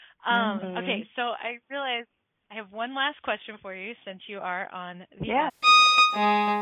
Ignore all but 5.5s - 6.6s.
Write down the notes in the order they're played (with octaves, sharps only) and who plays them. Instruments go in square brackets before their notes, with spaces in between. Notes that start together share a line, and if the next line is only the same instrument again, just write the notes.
[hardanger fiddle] D#6
G#3